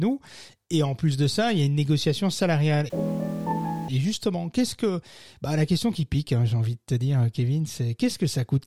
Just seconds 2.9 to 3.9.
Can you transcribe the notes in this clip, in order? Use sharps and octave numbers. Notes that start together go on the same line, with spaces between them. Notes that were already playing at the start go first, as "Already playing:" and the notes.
E3 G#3 B3 D4 C#5
D5
E3 A3 D4 A5
G#5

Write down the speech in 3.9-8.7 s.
Et justement, qu'est-ce que, bah la question qui pique, hein, j'ai envie de te dire, Kevin, c'est qu'est-ce que ça coûte?